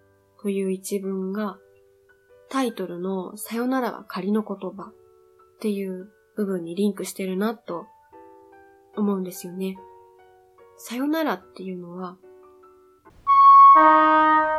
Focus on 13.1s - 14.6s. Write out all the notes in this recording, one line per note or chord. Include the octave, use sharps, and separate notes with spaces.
C#6
D#4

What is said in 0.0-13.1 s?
という一文が、タイトルのさよならは仮の言葉っていう部分にリンクしてるなと思うんですよね。さよならっていうのは、